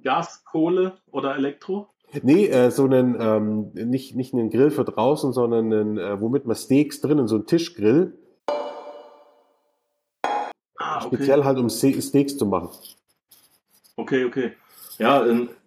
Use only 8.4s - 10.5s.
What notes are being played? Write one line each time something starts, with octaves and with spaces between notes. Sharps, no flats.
D5
G#5